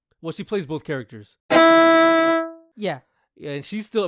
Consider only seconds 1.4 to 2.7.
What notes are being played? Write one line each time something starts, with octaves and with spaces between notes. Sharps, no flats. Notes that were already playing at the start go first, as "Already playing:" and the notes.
E4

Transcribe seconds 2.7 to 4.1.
Yeah, Yeah, and she's still.